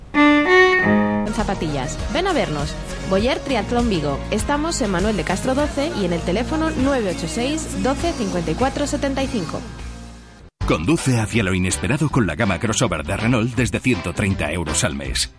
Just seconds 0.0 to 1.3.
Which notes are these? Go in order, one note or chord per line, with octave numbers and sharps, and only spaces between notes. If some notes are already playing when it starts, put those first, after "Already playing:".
D4
F#4
G#2